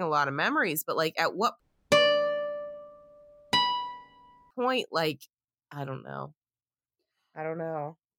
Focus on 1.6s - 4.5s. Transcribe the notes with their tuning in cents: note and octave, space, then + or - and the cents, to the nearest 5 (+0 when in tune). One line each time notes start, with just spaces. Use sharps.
D5 +0
B5 -10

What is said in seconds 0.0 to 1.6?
a lot of memories, but like, at what